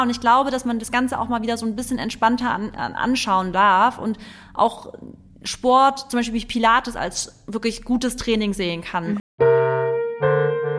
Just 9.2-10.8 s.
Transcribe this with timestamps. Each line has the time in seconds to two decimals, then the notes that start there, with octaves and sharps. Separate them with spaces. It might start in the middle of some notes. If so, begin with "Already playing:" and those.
9.40 C3 A#4
10.22 D3 C5
10.62 D3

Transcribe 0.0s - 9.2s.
Und ich glaube, dass man das Ganze auch mal wieder so ein bisschen entspannter an, an anschauen darf und auch Sport, zum Beispiel wie ich Pilates als wirklich gutes Training sehen kann mhm.